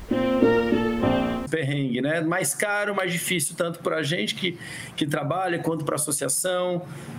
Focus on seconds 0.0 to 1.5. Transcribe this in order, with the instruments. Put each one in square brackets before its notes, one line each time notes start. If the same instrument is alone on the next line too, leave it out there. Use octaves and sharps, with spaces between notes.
[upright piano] A#2 [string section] C4
[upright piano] A#2 [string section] A#4
[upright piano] A#2 [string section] A4
[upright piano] A#1 [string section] C4